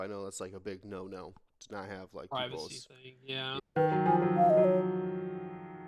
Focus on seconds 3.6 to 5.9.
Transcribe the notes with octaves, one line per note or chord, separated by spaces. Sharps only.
D#3 B4
F#3
F3 G#5
F#3
F3 F5
D#5
F#3
C#5